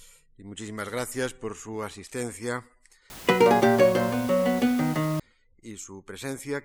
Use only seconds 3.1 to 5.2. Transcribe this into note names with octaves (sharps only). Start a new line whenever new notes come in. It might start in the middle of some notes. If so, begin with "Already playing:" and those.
F#3 B4
A#4
A#2 G#4
A#2 G4
F#3 C#5
A#2 C5
B3
F#3
B3
B3
D#3
D#3